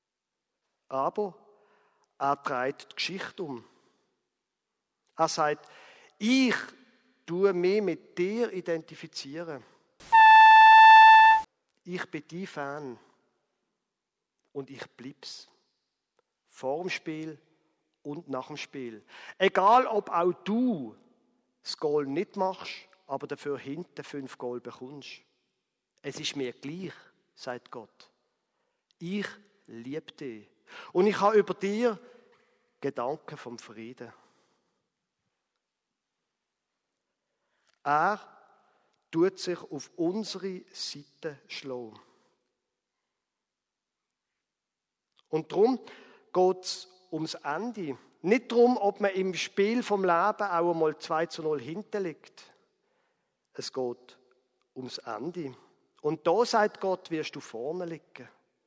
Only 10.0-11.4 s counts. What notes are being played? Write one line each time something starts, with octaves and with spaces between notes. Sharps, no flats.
A5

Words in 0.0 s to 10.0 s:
Aber er dreht die Geschichte um. Er sagt, ich tue mich mit dir identifizieren.